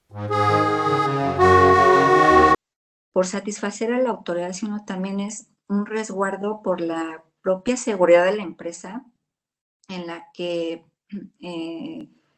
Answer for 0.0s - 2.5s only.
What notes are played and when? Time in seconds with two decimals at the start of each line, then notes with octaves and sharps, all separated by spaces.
0.12 G#2
0.30 G#2 G#4
0.48 D#3
0.66 D#3
0.84 C#3
1.02 C#3
1.20 F#2
1.38 F#2 F#4
1.57 C#3
1.74 C#3
1.92 D#3
2.10 D#3
2.28 D#2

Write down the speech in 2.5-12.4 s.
por satisfacer a la autoridad, sino también es un resguardo por la propia seguridad de la empresa en la que eh,